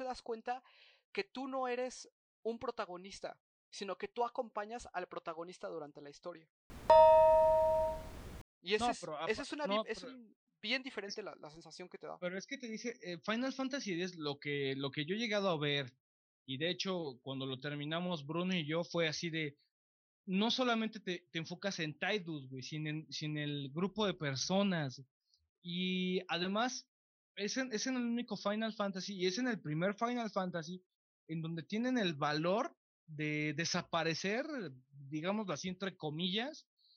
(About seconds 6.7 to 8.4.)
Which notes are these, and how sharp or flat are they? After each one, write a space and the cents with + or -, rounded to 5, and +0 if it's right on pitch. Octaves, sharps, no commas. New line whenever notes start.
D#5 +35 A#5 +0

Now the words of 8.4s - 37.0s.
Y ese, es, una, es bien diferente la, la, sensación que te da. Pero es que te dice, eh, Final Fantasy X, lo que, lo que yo he llegado a ver, y de hecho cuando lo terminamos Bruno y yo fue así de, no solamente te, te enfocas en Tidus, güey, sin, en, sin el grupo de personas. Y además, es en, es en el único Final Fantasy, y es en el primer Final Fantasy, en donde tienen el valor de desaparecer, digámoslo así, entre comillas,